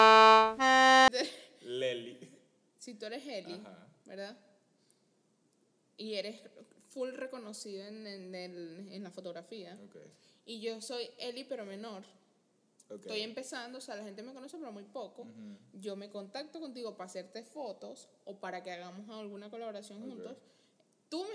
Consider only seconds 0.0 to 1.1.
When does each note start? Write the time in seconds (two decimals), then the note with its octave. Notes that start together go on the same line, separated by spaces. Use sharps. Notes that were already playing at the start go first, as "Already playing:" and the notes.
Already playing: A3
0.59 C4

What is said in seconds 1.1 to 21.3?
eres, Leli. si tú eres Eli, Ajá. ¿verdad? Y eres full reconocido en, en, el- en la fotografía. Ok. Y yo soy Eli, pero menor. ok. Estoy empezando, o sea, la gente me conoce, pero muy poco. Ujú. Yo me contacto contigo para hacerte fotos o para que hagamos alguna colaboración Ok. juntos. Tú me